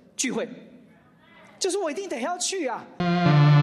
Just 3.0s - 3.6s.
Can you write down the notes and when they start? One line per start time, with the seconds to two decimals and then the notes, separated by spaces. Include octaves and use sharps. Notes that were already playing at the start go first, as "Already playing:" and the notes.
Already playing: F3
3.26 D3